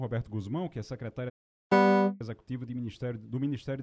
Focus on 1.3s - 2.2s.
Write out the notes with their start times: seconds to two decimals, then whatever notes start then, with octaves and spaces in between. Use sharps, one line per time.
1.72 G3 B3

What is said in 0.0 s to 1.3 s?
o Roberto Guzmão, que é secretário